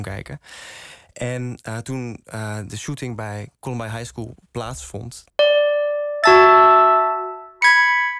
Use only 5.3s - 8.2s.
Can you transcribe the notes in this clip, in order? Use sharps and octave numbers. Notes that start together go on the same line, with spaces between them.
D5
F#4 E5 A5 A6
B5 G#6 C#7